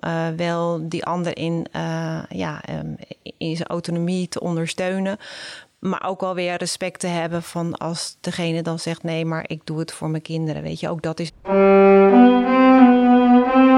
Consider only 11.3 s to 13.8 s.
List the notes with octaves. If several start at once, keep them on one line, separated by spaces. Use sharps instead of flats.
G3
B3
C4
B3
C4